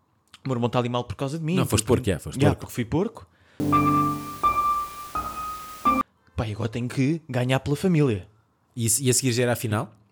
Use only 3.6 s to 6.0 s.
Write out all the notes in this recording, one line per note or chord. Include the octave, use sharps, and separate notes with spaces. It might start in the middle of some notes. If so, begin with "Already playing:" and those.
Already playing: G2 D3 A3 C4
D6
D6
D#6
C4 D6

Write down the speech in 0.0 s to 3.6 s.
o meu irmão está ali mal por causa de mim. Não, foste porque- porco, é, foste Ya, porco. porque fui porco.